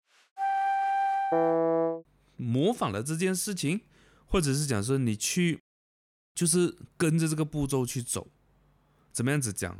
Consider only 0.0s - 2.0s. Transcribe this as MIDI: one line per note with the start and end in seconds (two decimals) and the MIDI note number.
0.38 1.50 79
1.32 1.95 52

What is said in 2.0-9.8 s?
模仿了这件事情，或者是讲说你去就是跟着这个步骤去走。怎么样子讲？